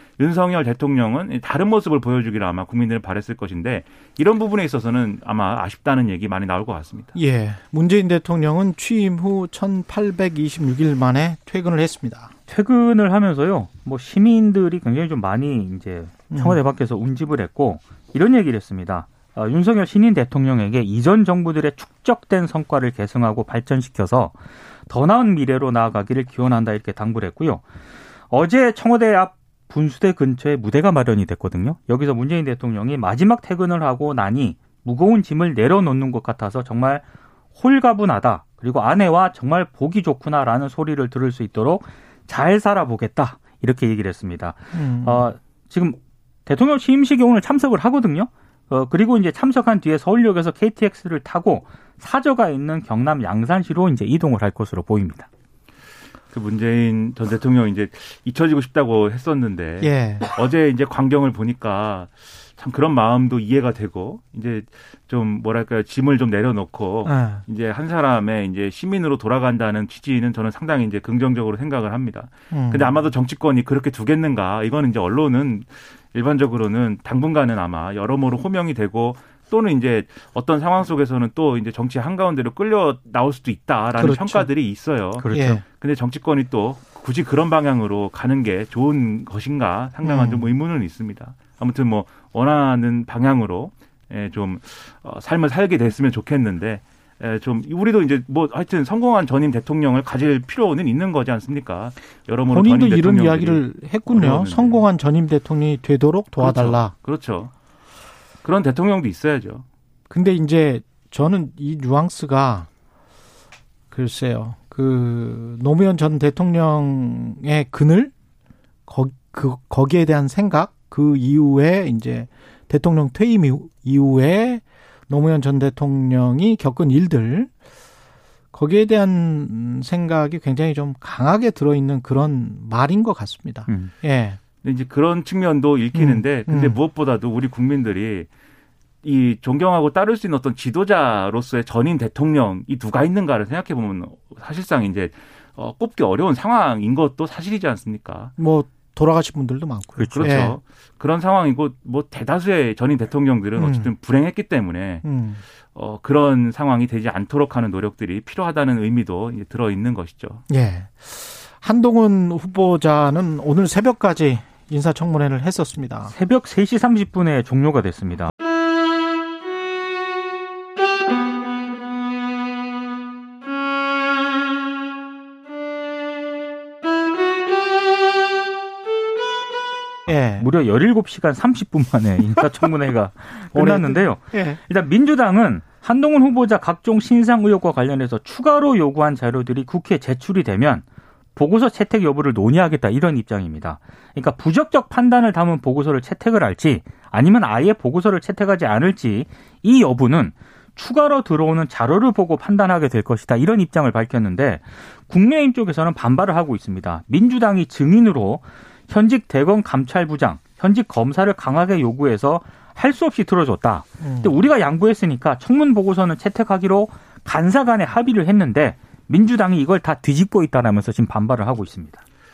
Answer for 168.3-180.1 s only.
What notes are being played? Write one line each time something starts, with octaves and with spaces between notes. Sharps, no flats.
E4
F#4
G4
B3
B3
B3
C#4
D4
E4
F#4
G4
A4
B4
B4